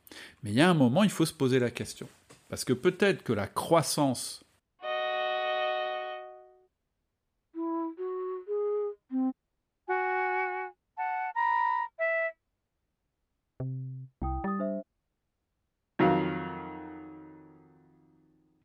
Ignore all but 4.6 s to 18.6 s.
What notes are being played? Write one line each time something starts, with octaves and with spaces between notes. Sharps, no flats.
F#4 D#5
E4
F#4
G#4
C4
F#4 G#5
F#5 A5
A#5 B5
E5
C3
C2 E4 G5 D#6
G3 D#6 A6
D4 C5 E5
F2 D#3 F#3 F5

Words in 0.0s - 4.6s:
Mais il y a un moment, il faut se poser la question. Parce que peut-être que la croissance